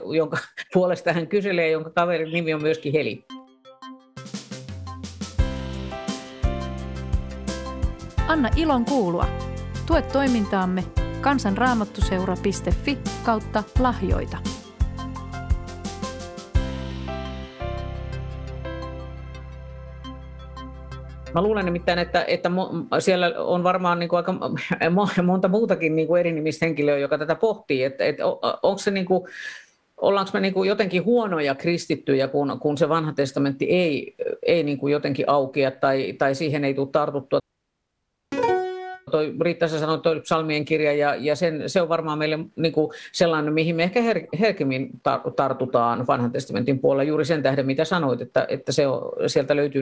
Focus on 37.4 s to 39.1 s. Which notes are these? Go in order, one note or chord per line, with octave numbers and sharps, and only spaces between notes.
C#4
B4
A#4
F#4